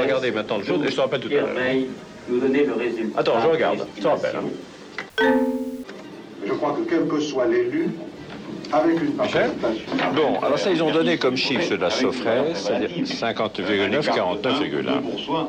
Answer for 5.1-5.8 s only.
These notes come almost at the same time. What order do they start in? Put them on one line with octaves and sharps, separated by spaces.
A4 C4 C5 B3